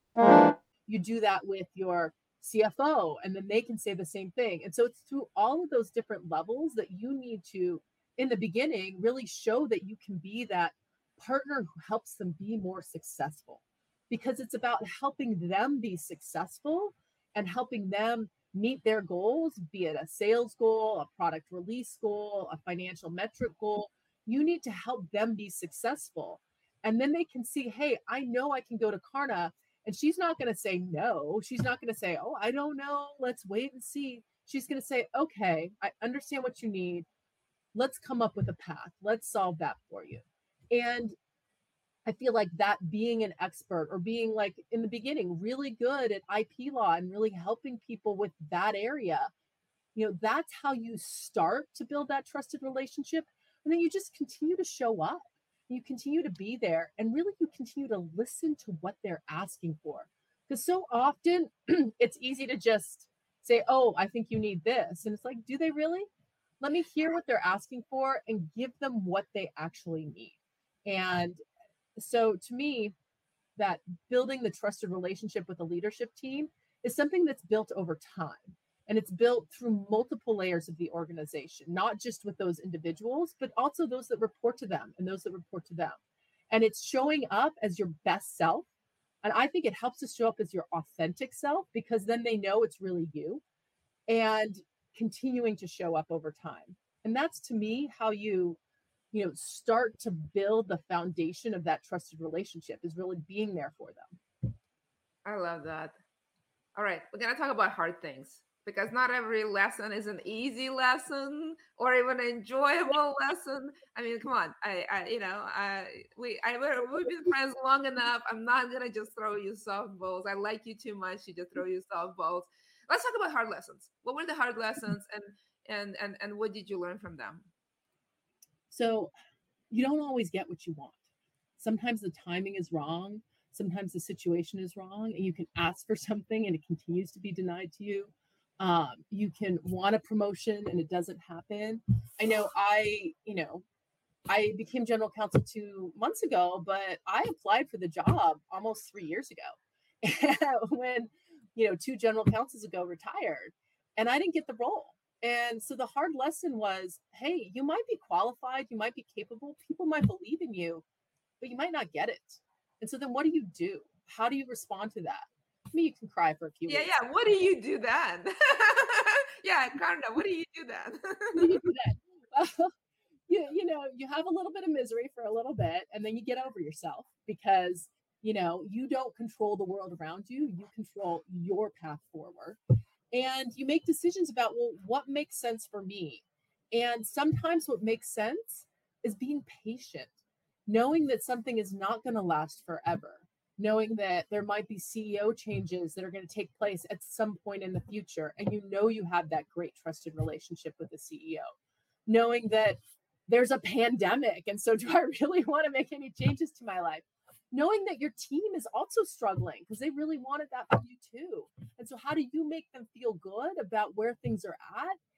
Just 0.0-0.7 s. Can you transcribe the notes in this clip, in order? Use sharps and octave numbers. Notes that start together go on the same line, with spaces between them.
E3 F3 G#3 A#3 D4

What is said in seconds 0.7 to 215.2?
You do that with your CFO, and then they can say the same thing. And so it's through all of those different levels that you need to in the beginning really show that you can be that partner who helps them be more successful because it's about helping them be successful and helping them meet their goals, be it a sales goal, a product release goal, a financial metric goal. You need to help them be successful. And then they can see, hey, I know I can go to Karna and she's not going to say no. She's not going to say, oh, I don't know. Let's wait and see. She's going to say, okay, I understand what you need let's come up with a path let's solve that for you and i feel like that being an expert or being like in the beginning really good at ip law and really helping people with that area you know that's how you start to build that trusted relationship and then you just continue to show up you continue to be there and really you continue to listen to what they're asking for because so often it's easy to just say oh i think you need this and it's like do they really let me hear what they're asking for and give them what they actually need. And so to me, that building the trusted relationship with the leadership team is something that's built over time. And it's built through multiple layers of the organization, not just with those individuals, but also those that report to them and those that report to them. And it's showing up as your best self. And I think it helps to show up as your authentic self because then they know it's really you. And continuing to show up over time. And that's to me how you you know start to build the foundation of that trusted relationship is really being there for them. I love that. All right, we're going to talk about hard things because not every lesson is an easy lesson or even an enjoyable lesson. I mean, come on, I, I you know, I we I we've been friends long enough. I'm not gonna just throw you softballs. I like you too much to just throw you softballs. Let's talk about hard lessons. What were the hard lessons, and and and and what did you learn from them? So, you don't always get what you want. Sometimes the timing is wrong. Sometimes the situation is wrong, and you can ask for something and it continues to be denied to you. Um, you can want a promotion and it doesn't happen. I know I, you know, I became general counsel two months ago, but I applied for the job almost three years ago when, you know, two general counsels ago retired and I didn't get the role. And so the hard lesson was hey, you might be qualified, you might be capable, people might believe in you, but you might not get it. And so then what do you do? How do you respond to that? I mean, you can cry for a few yeah, weeks. Yeah, What do you do then? yeah, Karna, what do you do then? you, do then? you, you know, you have a little bit of misery for a little bit, and then you get over yourself because you know you don't control the world around you you control your path forward and you make decisions about well what makes sense for me and sometimes what makes sense is being patient knowing that something is not going to last forever knowing that there might be CEO changes that are going to take place at some point in the future, and you know you have that great trusted relationship with the CEO, knowing that there's a pandemic, and so do I really want to make any changes to my life? Knowing that your team is also struggling because they really wanted that for you too. And so, how do you make them feel good about where things are at